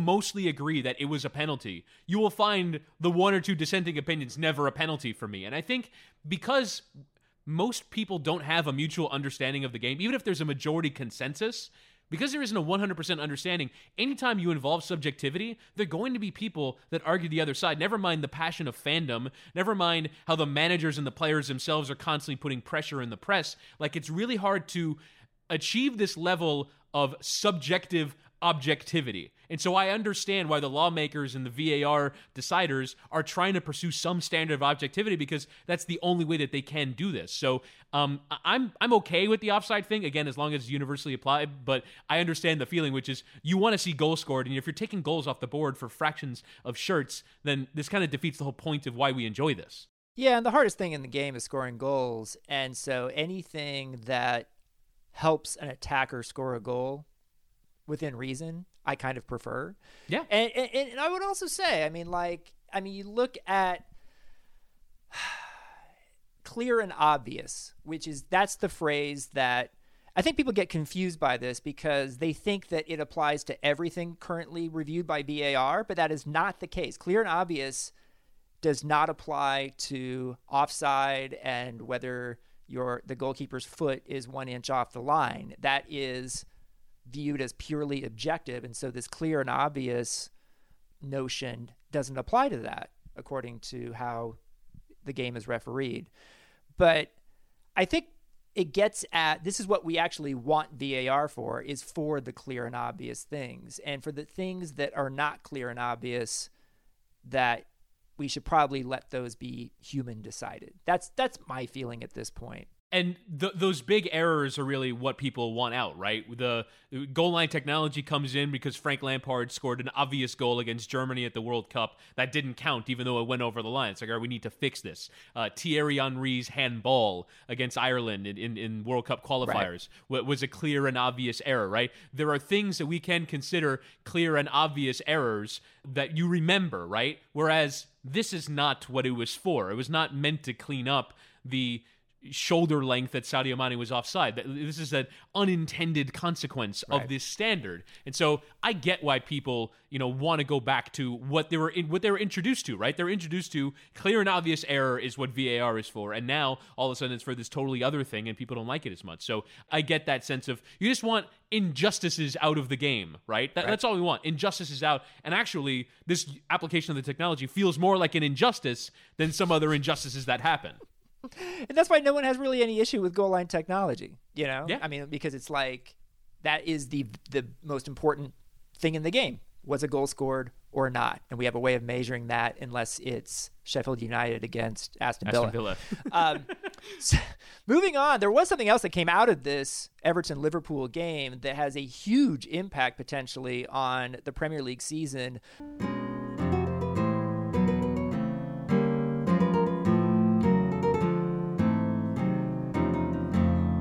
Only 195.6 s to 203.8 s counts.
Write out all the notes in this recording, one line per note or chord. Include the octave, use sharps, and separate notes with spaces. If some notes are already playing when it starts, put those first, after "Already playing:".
Already playing: D4
B2 G#3 C#4
F2 C3 F3 D4
F#4
C5
B4
A2 E3 G#3 C5
E2 B2 F#3 B3 B4
B4
B4
C#5
C#3 E3 A3 C4
D3 G3 A#3 C#4
F#2 C#3 F3 G#3 C#4 C5
B4
A#4
B4
A2 F3 A3
E2 C#3 F#3 A#4
A4
A#4
A4
D3 F3 G#3
G#2 E3 A3 C4
C3 D#3 F#3 G#4
E2 C3 F3 A3 C#4 D#4
D#4
D#4
F2 C#3 F3 A3 C4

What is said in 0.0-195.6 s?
mostly agree that it was a penalty, you will find the one or two dissenting opinions never a penalty for me. And I think because most people don't have a mutual understanding of the game, even if there's a majority consensus, because there isn't a 100% understanding, anytime you involve subjectivity, there are going to be people that argue the other side. Never mind the passion of fandom, never mind how the managers and the players themselves are constantly putting pressure in the press. Like, it's really hard to achieve this level of subjective objectivity. And so I understand why the lawmakers and the VAR deciders are trying to pursue some standard of objectivity because that's the only way that they can do this. So um, I'm I'm okay with the offside thing again as long as it's universally applied. But I understand the feeling, which is you want to see goals scored, and if you're taking goals off the board for fractions of shirts, then this kind of defeats the whole point of why we enjoy this. Yeah, and the hardest thing in the game is scoring goals, and so anything that helps an attacker score a goal within reason, I kind of prefer. Yeah. And, and, and I would also say, I mean, like, I mean, you look at clear and obvious, which is that's the phrase that I think people get confused by this because they think that it applies to everything currently reviewed by VAR, but that is not the case. Clear and obvious does not apply to offside and whether your the goalkeeper's foot is one inch off the line. That is viewed as purely objective. And so this clear and obvious notion doesn't apply to that, according to how the game is refereed. But I think it gets at this is what we actually want VAR for is for the clear and obvious things. And for the things that are not clear and obvious that we should probably let those be human decided. That's that's my feeling at this point and th- those big errors are really what people want out, right? The goal line technology comes in because Frank Lampard scored an obvious goal against Germany at the World Cup that didn't count, even though it went over the line. It's like, all right, we need to fix this. Uh, Thierry Henry's handball against Ireland in, in, in World Cup qualifiers right. was a clear and obvious error, right? There are things that we can consider clear and obvious errors that you remember, right? Whereas this is not what it was for. It was not meant to clean up the shoulder length that Sadio Mane was offside. This is an unintended consequence of this standard. And so I get why people, you know, want to go back to what they were in, what they were introduced to, right? They're introduced to clear and obvious error is what VAR is for. And now all of a sudden it's for this totally other thing and people don't like it as much. So I get that sense of you just want injustices out of the game, right? That, right. That's all we want. Injustices out. And actually this application of the technology feels more like an injustice than some other injustices that happen. and that's why no one has really any issue with goal line technology. You know, yeah. I mean, because it's like that is the the most important thing in the game. Was a goal scored or not? And we have a way of measuring that, unless it's Sheffield United against Aston Villa. Aston Villa. um, so, moving on, there was something else that came out of this Everton Liverpool game that has a huge impact potentially on the Premier League season.